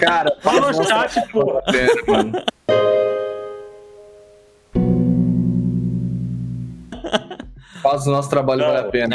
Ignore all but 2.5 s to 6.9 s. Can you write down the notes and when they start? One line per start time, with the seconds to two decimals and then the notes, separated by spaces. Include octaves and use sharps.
2.69 G#4 C5 D#5
4.75 B1 F3 F#3 B3